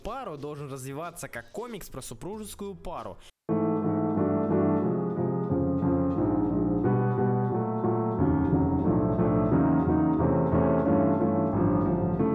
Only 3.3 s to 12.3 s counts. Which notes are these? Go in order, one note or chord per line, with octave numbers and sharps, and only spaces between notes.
G#2 E3 A3
G#2 E3 A3
G2 E3 A3 D4 F#4
G2 E3 A3 D4 F#4
C3 F3 G#3
C3 F3 G#3
F2 C#3 F3
F2 C#3 F3
A#1 G#2 F3
A#1 G#2 F3
B2 G3 B3
B2 G3 B3
A#2 F#3 A3
A#2 F#3 A3
F1 D#2 C#3 F#3
F1 D#2 C#3 F#3
B1 A2 F3 A3 D4
B1 A2 F3 A3 D4
E2 C#3 F#3 A#3 D#4
E2 C#3 F#3 A#3 D#4
E2 C3 E3 A3 C#4
E2 C3 E3 A3 C#4
G2 E3 A3 C#4 F4
G2 E3 A3 C#4 F4
A1 G2 D3 F3
A1 G2 D3 F3
C#3 A3 E4